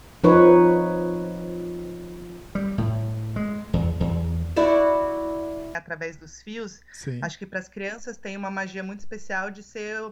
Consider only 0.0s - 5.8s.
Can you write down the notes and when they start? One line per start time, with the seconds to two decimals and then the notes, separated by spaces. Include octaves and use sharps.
0.24 F3 D#4 B4 C#5
2.55 G3
2.78 A2
3.36 G#3
3.73 E2
4.00 E2
4.56 E4 F#4 D5 E5